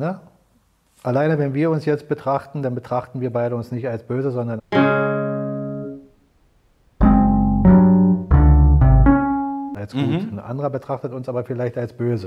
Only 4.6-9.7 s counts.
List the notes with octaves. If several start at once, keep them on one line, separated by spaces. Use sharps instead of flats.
C#3 G#3
F#1 G#3 C4
G2 F#3
C#2 D3
G#1 C3
C#4